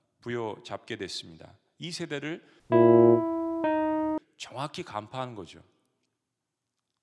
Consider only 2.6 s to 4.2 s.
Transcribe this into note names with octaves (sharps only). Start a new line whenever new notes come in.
A#2 E4
D#4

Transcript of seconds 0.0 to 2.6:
부여잡게 됐습니다. 이 세대를